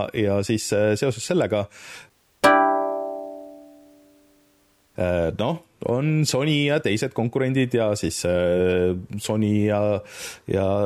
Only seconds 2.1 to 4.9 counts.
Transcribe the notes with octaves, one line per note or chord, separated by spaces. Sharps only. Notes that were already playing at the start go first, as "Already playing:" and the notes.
D4 E4 G4